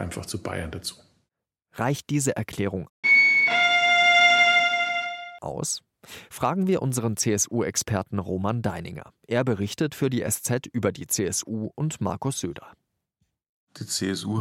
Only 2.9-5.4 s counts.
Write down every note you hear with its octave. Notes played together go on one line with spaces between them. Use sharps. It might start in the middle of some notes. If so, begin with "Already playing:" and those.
C#7
F5